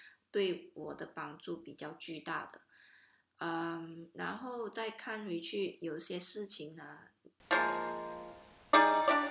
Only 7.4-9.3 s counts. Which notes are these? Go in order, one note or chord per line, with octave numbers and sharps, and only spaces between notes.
F3 G#3 A#3
G3 D#4 G#4 D5
D4 G4 D5